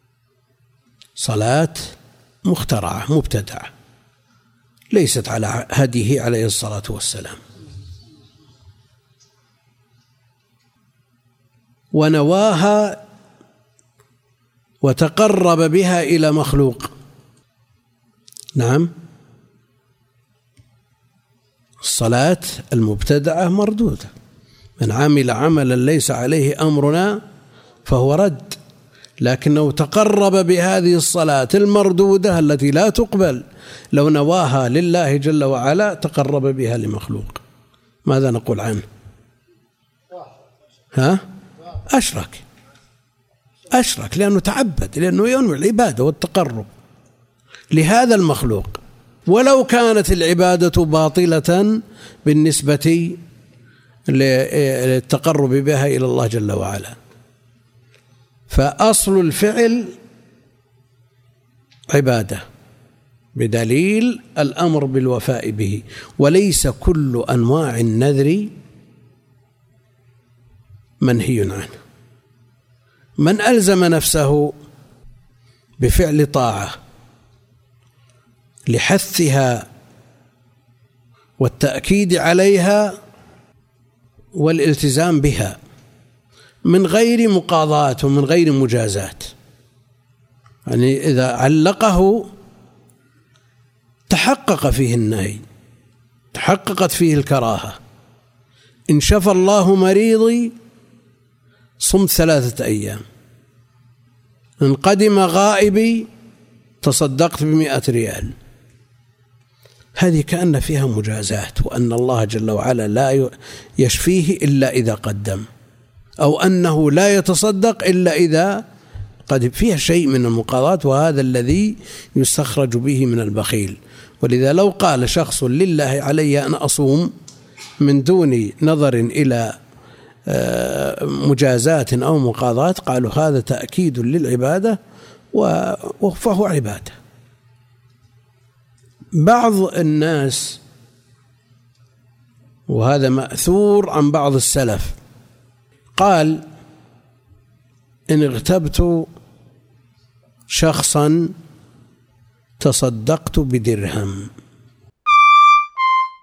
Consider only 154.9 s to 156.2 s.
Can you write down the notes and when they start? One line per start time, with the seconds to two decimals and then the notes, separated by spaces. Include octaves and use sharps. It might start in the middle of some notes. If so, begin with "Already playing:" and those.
155.08 D6
155.78 C6